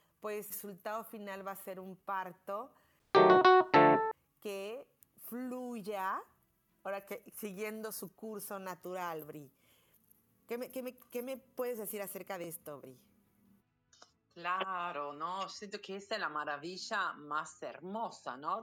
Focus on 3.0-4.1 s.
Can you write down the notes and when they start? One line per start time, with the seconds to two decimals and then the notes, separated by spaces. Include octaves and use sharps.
3.15 D#3 F#3 A3 G4
3.30 F#4
3.45 F#4
3.74 D3 F3 A3 A4